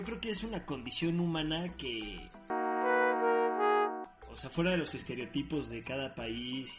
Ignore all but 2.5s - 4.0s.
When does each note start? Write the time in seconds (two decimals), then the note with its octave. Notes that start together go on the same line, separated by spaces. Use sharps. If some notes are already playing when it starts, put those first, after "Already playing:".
Already playing: A#3 D#4 F#4
2.83 B4
3.20 A#4
3.58 G#4